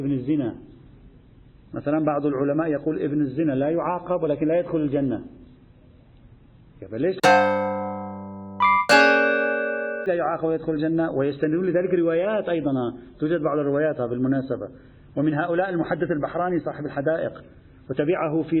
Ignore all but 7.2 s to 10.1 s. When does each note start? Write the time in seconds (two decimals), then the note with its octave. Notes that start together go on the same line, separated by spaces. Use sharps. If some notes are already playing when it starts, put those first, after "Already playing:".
7.23 G2 C5 F#5
8.60 B5 D6 C7
8.89 A#3 C#4 G#4 D5 F#6 G6 E7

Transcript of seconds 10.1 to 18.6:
لا يعاقب ويدخل الجنة؟ ويستندون لذلك روايات أيضا. توجد بعض الروايات بالمناسبة. ومن هؤلاء المحدث البحراني صاحب الحدائق. وتبعه في